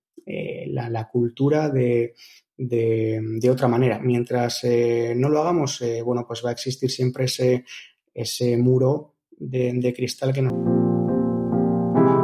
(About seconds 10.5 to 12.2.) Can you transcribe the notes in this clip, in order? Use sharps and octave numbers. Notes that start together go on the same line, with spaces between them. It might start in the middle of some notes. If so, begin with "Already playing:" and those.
Already playing: A#2 F3 C4 G4
A#2 F3 C4 G4
A#2 F3 C4 G4
A#2 F3 C4 G4
C3 E3 G#3 E4 G4